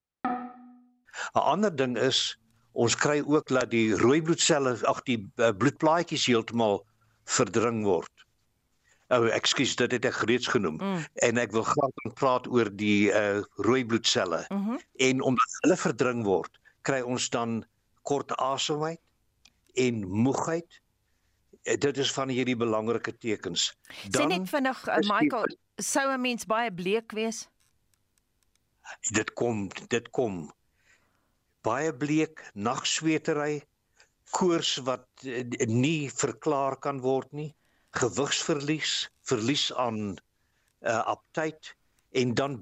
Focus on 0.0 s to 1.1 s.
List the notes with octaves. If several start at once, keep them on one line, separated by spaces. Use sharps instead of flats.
B3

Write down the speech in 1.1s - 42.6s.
'n Ander ding is ons kry ook dat die rooi bloedselle, ag die uh, bloedplaatjies heeltemal verdring word. Oh, ekskuus, dit het ek reeds genoem. Mm. En ek wil graag praat oor die uh, rooi bloedselle. Mm -hmm. En omdat hulle verdring word, kry ons dan kort asemhaling en moegheid. Eh, dit is van hierdie belangrike tekens. Dan Sien net vinnig uh, Michael, sou 'n mens baie bleek wees? Dit kom, dit kom. Baie bleek, nagswetery, koors wat uh, nie verklaar kan word nie, gewigsverlies, verlies aan uh, aptyt en dan